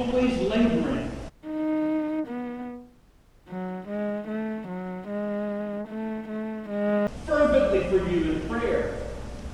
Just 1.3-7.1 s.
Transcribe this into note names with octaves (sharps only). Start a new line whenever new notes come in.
D#4
B3
F#3
G#3
A3
F#3
G#3
A3
A3
G#3